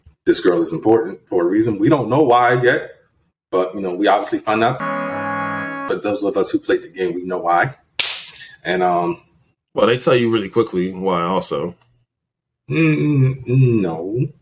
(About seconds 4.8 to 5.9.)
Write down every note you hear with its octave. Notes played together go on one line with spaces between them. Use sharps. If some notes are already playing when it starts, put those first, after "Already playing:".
Already playing: E3 G#3 B3 C#4 C#5
G#2 E3 G#3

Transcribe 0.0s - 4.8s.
this girl is important for a reason. We don't know why yet, but you know we obviously find out.